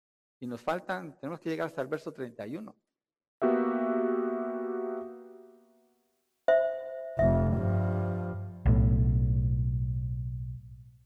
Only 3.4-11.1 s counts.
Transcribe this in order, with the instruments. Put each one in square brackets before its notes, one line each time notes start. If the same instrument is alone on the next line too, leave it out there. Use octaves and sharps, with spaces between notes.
[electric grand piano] A#3 B3 F#4 G4 E5
[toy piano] C5 E5
[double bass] F1 F2 [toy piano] E5
[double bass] G2 F3
[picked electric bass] B1 A2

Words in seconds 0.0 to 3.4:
Y nos faltan, tenemos que llegar hasta el verso 31.